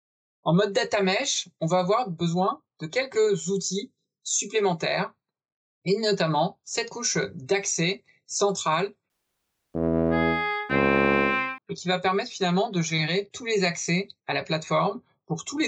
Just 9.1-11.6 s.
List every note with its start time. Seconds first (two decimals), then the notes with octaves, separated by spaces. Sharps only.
9.75 E2
10.11 G#4
10.70 C#2 C4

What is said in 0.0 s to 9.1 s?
En mode data mesh, on va avoir besoin de quelques outils supplémentaires, et notamment cette couche d'accès centrale